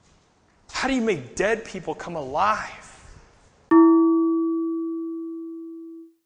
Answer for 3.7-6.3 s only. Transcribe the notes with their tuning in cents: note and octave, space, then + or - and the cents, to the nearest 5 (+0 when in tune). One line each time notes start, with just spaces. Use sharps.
E4 +0 D6 -45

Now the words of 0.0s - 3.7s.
How do you make dead people come alive?